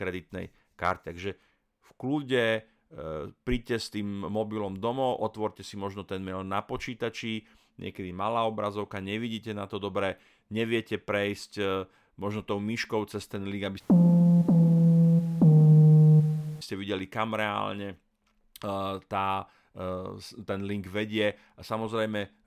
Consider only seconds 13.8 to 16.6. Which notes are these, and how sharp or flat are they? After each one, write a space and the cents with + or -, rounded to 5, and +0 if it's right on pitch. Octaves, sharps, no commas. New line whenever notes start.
F3 -20
E3 +15
D#3 -15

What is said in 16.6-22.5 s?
ste videli kam reálne e, tá, e, ten link vedie. A samozrejme